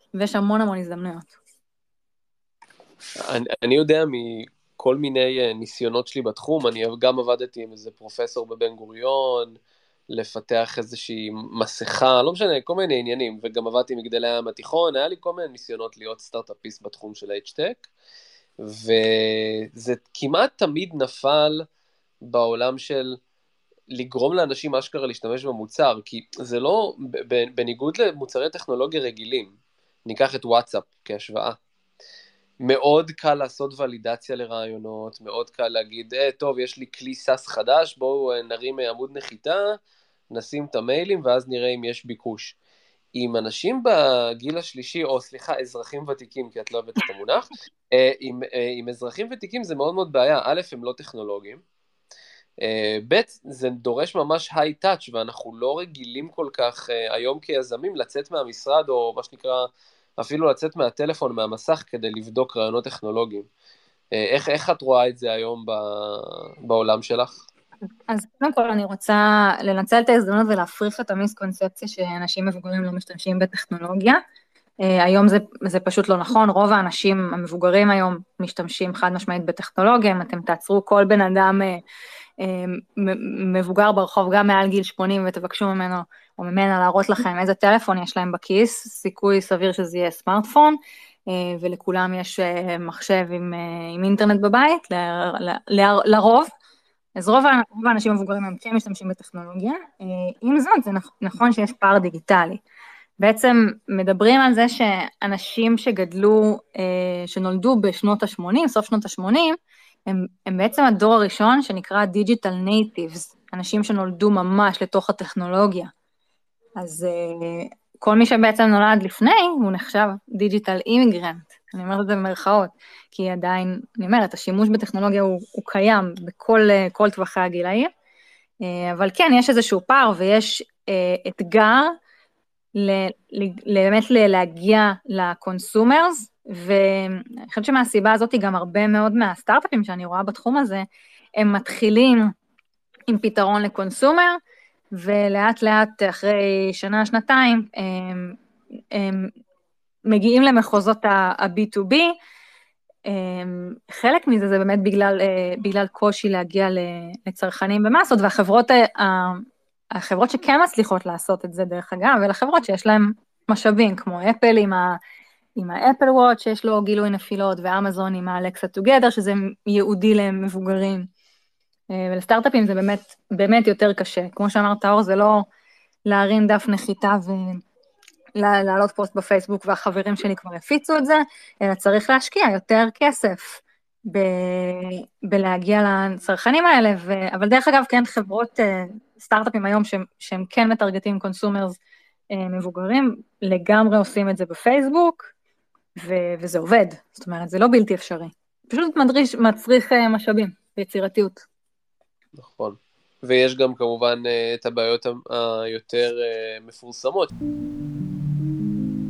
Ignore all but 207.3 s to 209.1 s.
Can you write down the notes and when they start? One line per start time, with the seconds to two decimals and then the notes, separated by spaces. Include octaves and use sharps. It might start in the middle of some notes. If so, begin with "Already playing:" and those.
Already playing: A2 F3 A#3
207.41 D4
207.61 B3
207.80 D3
208.00 F#3
208.20 D3
208.39 D#4
208.59 G#3
208.78 C4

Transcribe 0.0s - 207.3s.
ויש המון המון הזדמנויות. אני, אני יודע מכל מיני אה, ניסיונות שלי בתחום, אני גם עבדתי עם איזה פרופסור בבן גוריון, לפתח איזושהי מסכה, לא משנה, כל מיני עניינים, וגם עבדתי מגדל הים התיכון, היה לי כל מיני ניסיונות להיות סטארט-אפיסט בתחום של AgeTech, וזה כמעט תמיד נפל בעולם של לגרום לאנשים אשכרה להשתמש במוצר, כי זה לא, בניגוד למוצרי טכנולוגיה רגילים, ניקח את וואטסאפ כהשוואה. מאוד קל לעשות ולידציה לרעיונות, מאוד קל להגיד, אה, טוב, יש לי כלי SaaS חדש, בואו אה, נרים אה, עמוד נחיתה, נשים את המיילים ואז נראה אם יש ביקוש. עם אנשים בגיל השלישי, או סליחה, אזרחים ותיקים, כי את לא אוהבת את המונח, אה, עם, עם אזרחים ותיקים זה מאוד מאוד בעיה. א', הם לא טכנולוגיים, ב', זה דורש ממש היי טאץ', ואנחנו לא רגילים כל כך היום כיזמים לצאת מהמשרד, או מה שנקרא, אפילו לצאת מהטלפון, מהמסך, כדי לבדוק רעיונות טכנולוגיים. אה, איך, איך את רואה את זה היום ב, בעולם שלך? אז קודם כל אני רוצה לנצל את ההזדמנות ולהפריך את המיסקונספציה שאנשים מבוגרים לא משתמשים בטכנולוגיה. Uh, היום זה, זה פשוט לא נכון, רוב האנשים המבוגרים היום משתמשים חד משמעית בטכנולוגיה, אם אתם תעצרו כל בן אדם uh, מבוגר ברחוב גם מעל גיל 80 ותבקשו ממנו או ממנה להראות לכם איזה טלפון יש להם בכיס, סיכוי סביר שזה יהיה סמארטפון, אה, ולכולם יש אה, מחשב עם, אה, עם אינטרנט בבית, ל, ל, ל, לרוב. אז רוב, רוב האנשים המבוגרים הם כן משתמשים בטכנולוגיה. עם זאת, זה נכון שיש פער דיגיטלי. בעצם מדברים על זה שאנשים שגדלו, שנולדו בשנות ה-80, סוף שנות ה-80, הם, הם בעצם הדור הראשון שנקרא Digital Natives, אנשים שנולדו ממש לתוך הטכנולוגיה. אז uh, כל מי שבעצם נולד לפני, הוא נחשב digital immigrant, אני אומרת את זה במרכאות, כי עדיין, אני אומרת, השימוש בטכנולוגיה הוא, הוא קיים בכל uh, טווחי הגילאים, uh, אבל כן, יש איזשהו פער ויש אתגר ל, ל, באמת ל, להגיע ל consumers, ואני חושבת שמהסיבה הזאת גם הרבה מאוד מהסטארט-אפים שאני רואה בתחום הזה, הם מתחילים עם פתרון לקונסומר, ולאט לאט אחרי שנה, שנתיים, הם, הם מגיעים למחוזות ה-B2B. חלק מזה זה באמת בגלל, אה, בגלל קושי להגיע לצרכנים במסות, והחברות החברות שכן מצליחות לעשות את זה, דרך אגב, אלה חברות שיש להן משאבים, כמו אפל עם ה... עם האפל וואט שיש לו גילוי נפילות, ואמזון עם האלקסה טוגדר, שזה ייעודי למבוגרים. אה, ולסטארט-אפים זה באמת, באמת יותר קשה. כמו שאמרת, אור, זה לא להרים דף נחיתה ולהעלות פוסט בפייסבוק והחברים שלי כבר הפיצו את זה, אלא צריך להשקיע יותר כסף ב... בלהגיע לצרכנים האלה, ו... אבל דרך אגב, כן, חברות אה, סטארט-אפים היום שהם, שהם כן מטרגטים consumers אה, מבוגרים, לגמרי עושים את זה בפייסבוק, ו... וזה עובד. זאת אומרת, זה לא בלתי אפשרי. פשוט מדריש, מצריך משאבים ויצירתיות. נכון. ויש גם כמובן אה, את הבעיות היותר אה, מפורסמות,